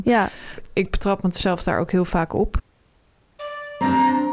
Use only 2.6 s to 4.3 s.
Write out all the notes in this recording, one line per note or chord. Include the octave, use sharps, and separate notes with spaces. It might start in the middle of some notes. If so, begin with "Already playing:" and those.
D5
C4 D4 A#5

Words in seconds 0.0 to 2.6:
Ja, Ik betrap mezelf daar ook heel vaak op.